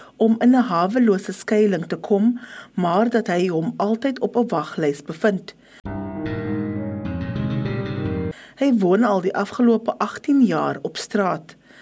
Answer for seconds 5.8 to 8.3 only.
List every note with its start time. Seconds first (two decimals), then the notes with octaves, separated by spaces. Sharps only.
5.85 C2 G2
6.15 D#3
6.25 G2 A#2
6.45 G#2
6.76 C#4
7.05 F2 G#2 C#4
7.20 G2 A#2
7.35 C3 D#3 G#3
7.50 C3 D#3
7.65 A#2 C#3 G3
7.85 G#2 C3
7.96 D#3
8.05 F2 G#2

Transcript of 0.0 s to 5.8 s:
om in 'n hawelose skuilings te kom, maar dat hy hom altyd op 'n waglys bevind.